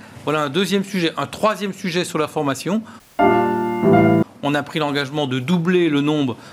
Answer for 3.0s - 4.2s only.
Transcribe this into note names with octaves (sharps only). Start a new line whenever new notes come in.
A#2 G3 D4 F5
A2 E3 G3
F5